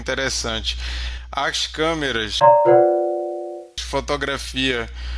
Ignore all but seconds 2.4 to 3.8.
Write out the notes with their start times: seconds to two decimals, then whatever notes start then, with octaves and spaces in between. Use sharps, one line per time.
2.41 C#5 D5 F5 A#5 C6
2.65 F4 B4 C5 D5 F#5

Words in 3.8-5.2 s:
fotografia,